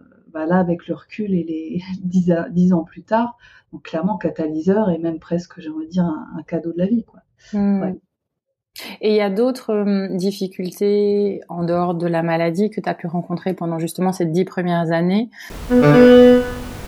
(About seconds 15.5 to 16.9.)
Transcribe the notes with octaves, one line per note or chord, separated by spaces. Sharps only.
B3
D3
B3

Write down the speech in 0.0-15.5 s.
bah là, avec le recul et les dix, dix ans plus tard, donc clairement catalyseur et même presque, j'ai envie de dire, un, un, cadeau de la vie, quoi. Ouais. Et il y a d'autres euh, difficultés en dehors de la maladie que tu as pu rencontrer pendant justement ces dix premières années